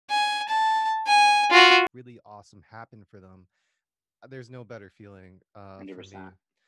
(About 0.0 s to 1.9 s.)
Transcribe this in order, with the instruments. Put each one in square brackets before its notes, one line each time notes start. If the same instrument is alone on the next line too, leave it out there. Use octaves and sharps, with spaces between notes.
[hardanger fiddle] G#5
A5
G#5
F4 F#4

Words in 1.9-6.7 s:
really awesome happen for them uh, there's no better feeling uh 100%.